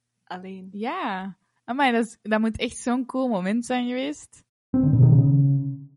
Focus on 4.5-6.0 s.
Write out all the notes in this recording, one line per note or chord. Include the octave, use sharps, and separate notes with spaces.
C4
D3
B2
D#3
C#3